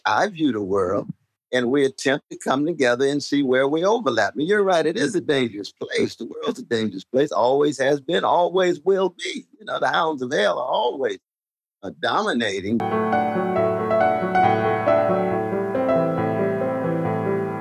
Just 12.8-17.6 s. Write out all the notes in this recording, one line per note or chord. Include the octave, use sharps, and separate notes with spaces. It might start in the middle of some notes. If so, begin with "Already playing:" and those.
Already playing: A2 F#3 F#5 G5
A3
D4 F#5
F#3
A2 E5
A3
E5
D4 F#5
F#3
F#5
A2 G5
A3
D4 E5
F#3
A2
G3
C4
E5
E3
A2
G3
C4
E3
A2
G3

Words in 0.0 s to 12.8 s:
I view the world, and we attempt to come together and see where we overlap. And you're right; it is a dangerous place. The world's a dangerous place. Always has been. Always will be. You know, the hounds of hell are always uh, dominating